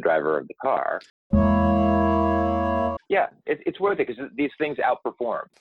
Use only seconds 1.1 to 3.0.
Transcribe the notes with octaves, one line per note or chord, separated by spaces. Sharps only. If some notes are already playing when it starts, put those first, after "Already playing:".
E2 G#3 A#3 E4 C#5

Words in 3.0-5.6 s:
Yeah, it, it's worth it because these things outperform.